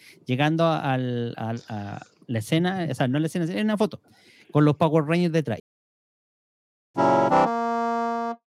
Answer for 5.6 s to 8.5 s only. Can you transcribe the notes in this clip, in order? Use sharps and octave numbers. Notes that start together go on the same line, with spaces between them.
A#2 C#3 F#3 C#4 E4
E3 G3 C4 D4
A#3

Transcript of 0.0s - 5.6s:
llegando al- al- a la escena, o sea, no la escena, es una foto, con los Power Rangers detrás.